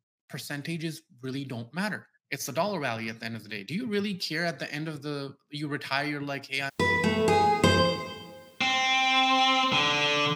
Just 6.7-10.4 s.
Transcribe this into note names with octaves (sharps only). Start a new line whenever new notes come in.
B4
A3
G#4
C5
C4
D3